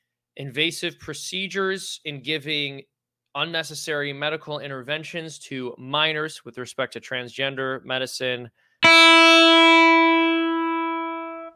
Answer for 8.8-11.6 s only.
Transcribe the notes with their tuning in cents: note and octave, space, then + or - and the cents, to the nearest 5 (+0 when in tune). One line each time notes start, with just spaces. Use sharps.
E4 +0